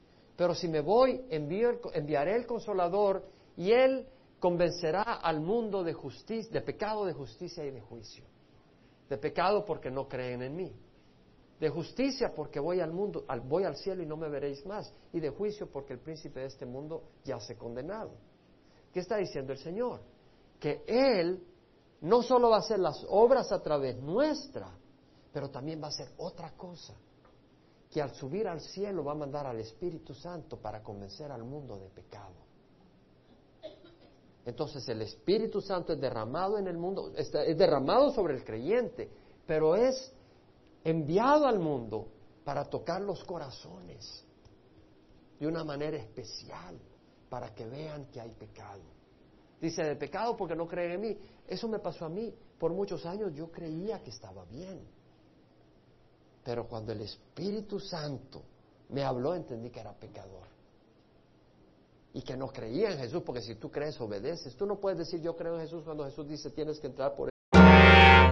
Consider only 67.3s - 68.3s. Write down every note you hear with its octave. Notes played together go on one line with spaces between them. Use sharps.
E2 C3 D#3 F#3 A4 C#5 F6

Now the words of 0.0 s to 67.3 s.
Pero si me voy, enviaré el consolador y Él convencerá al mundo de justicia, de pecado, de justicia y de juicio. De pecado porque no creen en mí. De justicia porque voy al mundo, voy al cielo y no me veréis más. Y de juicio porque el príncipe de este mundo ya se ha condenado. ¿Qué está diciendo el Señor? Que Él no solo va a hacer las obras a través nuestra, pero también va a hacer otra cosa. Que al subir al cielo va a mandar al Espíritu Santo para convencer al mundo de pecado entonces el Espíritu Santo es derramado en el mundo, es derramado sobre el creyente, pero es enviado al mundo para tocar los corazones de una manera especial, para que vean que hay pecado. Dice, de pecado porque no creen en mí. Eso me pasó a mí. Por muchos años yo creía que estaba bien. Pero cuando el Espíritu Santo me habló, entendí que era pecador y que no creía en Jesús, porque si tú crees, obedeces. Tú no puedes decir yo creo en Jesús cuando Jesús dice tienes que entrar por